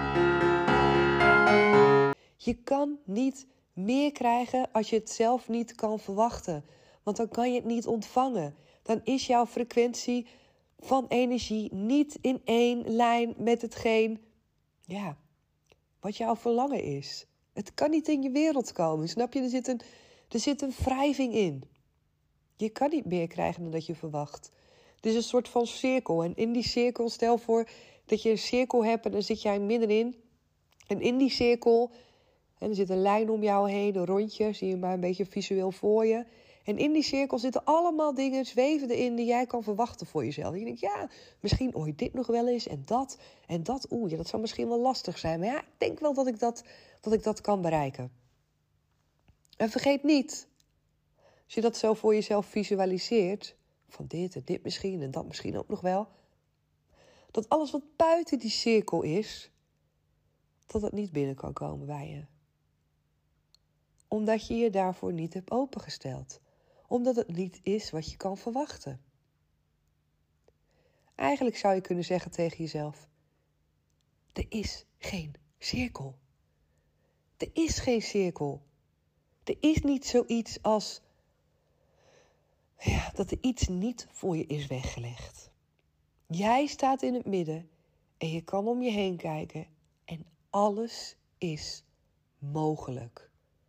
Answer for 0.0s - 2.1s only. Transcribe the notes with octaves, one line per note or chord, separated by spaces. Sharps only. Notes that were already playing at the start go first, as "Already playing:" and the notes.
Already playing: C#2
F3
F3
C#2
F3
G#3 F5
G#3 F#5
C#3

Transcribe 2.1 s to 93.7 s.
Je kan niet meer krijgen als je het zelf niet kan verwachten. Want dan kan je het niet ontvangen. Dan is jouw frequentie van energie niet in één lijn met hetgeen ja, wat jouw verlangen is. Het kan niet in je wereld komen, snap je? Er zit een, er zit een wrijving in. Je kan niet meer krijgen dan dat je verwacht. Het is een soort van cirkel. En in die cirkel, stel voor dat je een cirkel hebt en dan zit jij middenin. En in die cirkel, en er zit een lijn om jou heen, een rondje, zie je maar een beetje visueel voor je. En in die cirkel zitten allemaal dingen zweven erin die jij kan verwachten voor jezelf. je denkt, ja, misschien ooit dit nog wel eens en dat en dat. Oeh, ja, dat zou misschien wel lastig zijn. Maar ja, ik denk wel dat ik dat, dat, ik dat kan bereiken. En vergeet niet, als je dat zo voor jezelf visualiseert, van dit en dit misschien en dat misschien ook nog wel, dat alles wat buiten die cirkel is, dat dat niet binnen kan komen bij je. Omdat je je daarvoor niet hebt opengesteld omdat het niet is wat je kan verwachten. Eigenlijk zou je kunnen zeggen tegen jezelf: Er is geen cirkel. Er is geen cirkel. Er is niet zoiets als ja, dat er iets niet voor je is weggelegd. Jij staat in het midden en je kan om je heen kijken en alles is mogelijk.